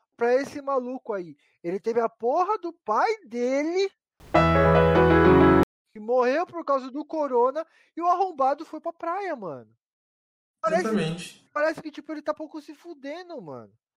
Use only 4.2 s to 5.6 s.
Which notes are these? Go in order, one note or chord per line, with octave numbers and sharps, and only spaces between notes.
E2 B4 E5
G#4 C#5
E3
B4 E5
E2 F#4 B4
E4 G#4
C#3 F#3 F#4
E4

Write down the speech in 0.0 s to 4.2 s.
Pra esse maluco aí. Ele teve a porra do pai dele